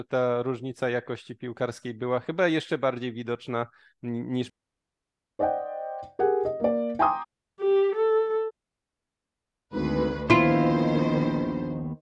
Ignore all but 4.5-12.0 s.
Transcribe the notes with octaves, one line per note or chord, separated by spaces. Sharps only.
C5 D5 D#5 F#5 G5
G4 G#4 A#4 F#5
D#5
A#3 D5
G5 G#5 A#5 C6 D6 D#6
G4
A4
G#1 D2 B4
A#1 D#2 D#3 B3 E4 F4 C5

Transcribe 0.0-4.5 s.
ta różnica jakości piłkarskiej była chyba jeszcze bardziej widoczna niż